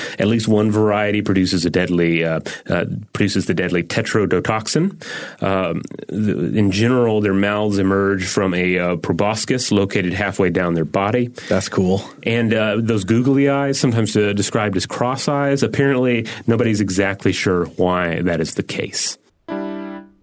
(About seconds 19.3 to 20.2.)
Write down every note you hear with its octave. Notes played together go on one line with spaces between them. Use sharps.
G3 D4 E4